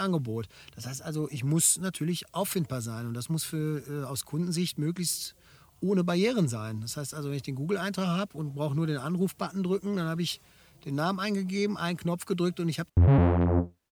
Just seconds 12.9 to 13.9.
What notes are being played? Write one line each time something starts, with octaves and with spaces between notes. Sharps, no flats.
F2
C#3
F2